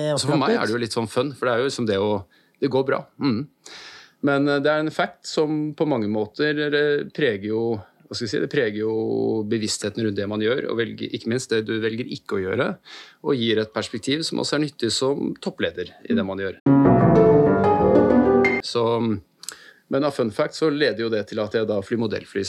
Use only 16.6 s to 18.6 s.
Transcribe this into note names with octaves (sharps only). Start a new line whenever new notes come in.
C#3
B1
A1
A4
D3
G2
G#4
D#1
D4
B3
G4
C7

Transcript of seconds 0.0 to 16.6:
Altså for meg er det jo litt sånn fun, for det er jo liksom det å Det går bra. Mm. Men eh, det er en fact som på mange måter eh, preger jo hva skal jeg si, det preger jo bevisstheten rundt det man gjør, og velger, ikke minst det du velger ikke å gjøre. Og gir et perspektiv som også er nyttig som toppleder i det man gjør.